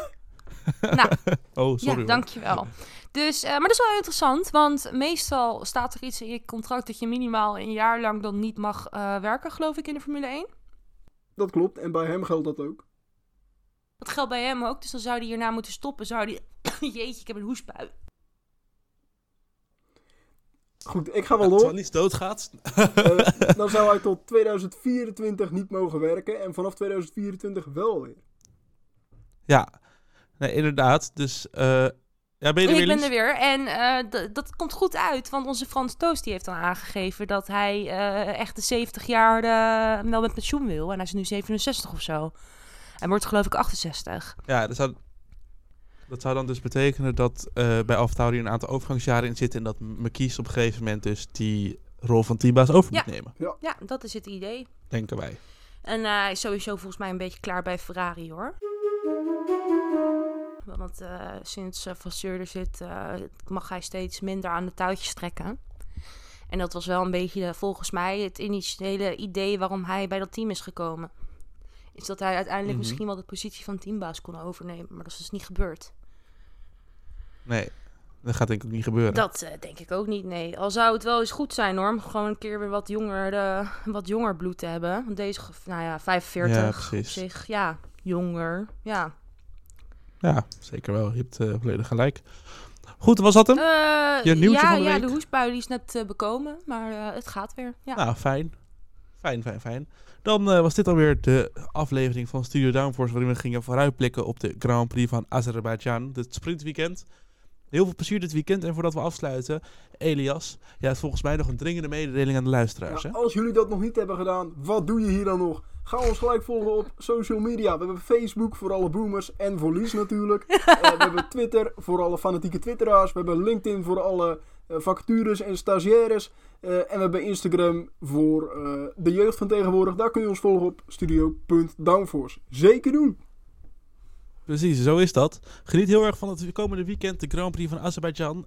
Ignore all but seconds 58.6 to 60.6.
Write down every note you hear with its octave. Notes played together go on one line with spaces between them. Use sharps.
G#4
G#4
D#4
E4
F#4
E4
D#4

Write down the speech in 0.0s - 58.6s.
nou, Oh, sorry ja, dankjewel. Dus, eh, maar dat is wel interessant, want meestal staat er iets in je contract dat je minimaal een jaar lang dan niet mag eh, werken, geloof ik, in de Formule 1. Dat klopt. En bij hem geldt dat ook. Dat geldt bij hem ook, dus dan zou hij hierna moeten stoppen. Zou hij... Jeetje, ik heb een hoestbui. Goed, ik ga wel Als door. Alice doodgaat, Eh, dan zou hij tot 2024 niet mogen werken. En vanaf 2024 wel weer. ja. Nee, inderdaad. Dus, eh ja, ben je er Ik weer, ben Lies? er weer en eh, dat komt goed uit, want onze Frans Toast die heeft dan aangegeven dat hij eh, echt de 70 jaar eh, wel met pensioen wil. En hij is nu 67 of zo. En wordt geloof ik 68. Ja, dat zou, dat zou dan dus betekenen dat eh bij AlphaTauri een aantal overgangsjaren in zitten... en dat McKies op een gegeven moment dus die rol van teambaas over Ja. moet nemen. Ja, dat is het idee. Denken wij. En eh, hij is sowieso volgens mij een beetje klaar bij Ferrari hoor.